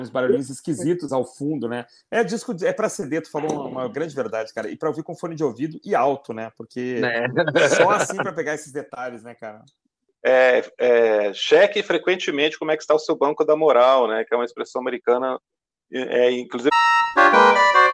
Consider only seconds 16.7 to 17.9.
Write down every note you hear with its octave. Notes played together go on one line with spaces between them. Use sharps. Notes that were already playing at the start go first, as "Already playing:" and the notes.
A#5 E6
D4 F4 G4 C#5
G#3 A#3 B4 G5
D5 B5
F#4 C5 D5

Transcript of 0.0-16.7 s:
uns barulhinhos esquisitos ao fundo, né? É disco, é para CD, tu falou uma, uma, grande verdade, cara. E para ouvir com fone de ouvido e alto, né? Porque é. só assim para pegar esses detalhes, né, cara? É, é, cheque frequentemente como é que está o seu banco da moral, né? Que é uma expressão americana. É, inclusive